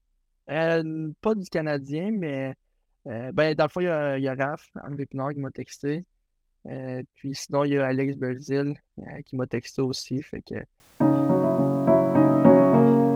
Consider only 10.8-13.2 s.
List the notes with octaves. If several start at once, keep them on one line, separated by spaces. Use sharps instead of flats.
C#3 D#4
F#3
E4
C#3
F#3 E4
C#3 D#4
F#3 C#4
C#3 A#3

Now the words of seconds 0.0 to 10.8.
Pas du Canadien, mais ben, dans le fond, il y a, il y a Raph, André Pinard, qui m'a texté. Puis sinon, il y a Alex Belzil qui m'a texté aussi. Fait que